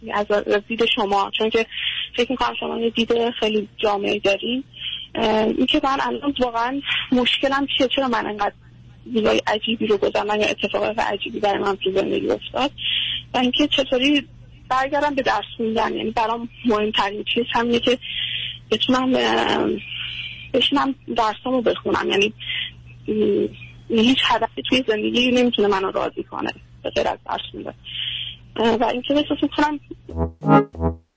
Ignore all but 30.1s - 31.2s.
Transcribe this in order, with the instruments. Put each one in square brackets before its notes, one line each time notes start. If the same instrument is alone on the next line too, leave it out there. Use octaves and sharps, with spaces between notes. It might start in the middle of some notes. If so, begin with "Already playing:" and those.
[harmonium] E2
D#3 G#3 C#4 G#4
E2